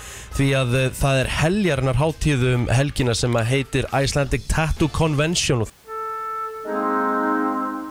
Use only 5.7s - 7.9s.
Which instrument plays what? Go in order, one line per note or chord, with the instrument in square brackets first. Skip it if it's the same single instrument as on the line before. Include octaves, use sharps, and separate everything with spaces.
[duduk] A4
[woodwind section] G#3 A#3 D#4 [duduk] C4